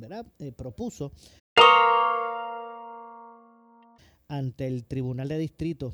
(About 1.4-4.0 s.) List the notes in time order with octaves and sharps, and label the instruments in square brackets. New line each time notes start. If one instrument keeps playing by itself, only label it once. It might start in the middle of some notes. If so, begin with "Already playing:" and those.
[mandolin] A#3 C#5 [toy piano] A#4 B4 D#6 [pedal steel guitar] F5 A#5 C6